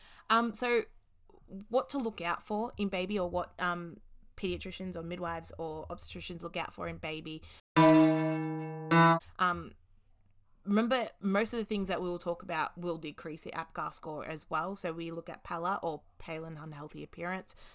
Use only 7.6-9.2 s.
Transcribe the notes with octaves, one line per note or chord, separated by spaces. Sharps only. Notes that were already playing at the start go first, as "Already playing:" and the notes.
D#3
E3